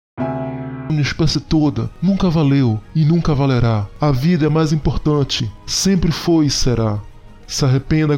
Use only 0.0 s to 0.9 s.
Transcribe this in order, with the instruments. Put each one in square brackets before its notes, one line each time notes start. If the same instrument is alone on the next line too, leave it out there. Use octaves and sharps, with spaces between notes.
[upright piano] D2 C3 E5 G#5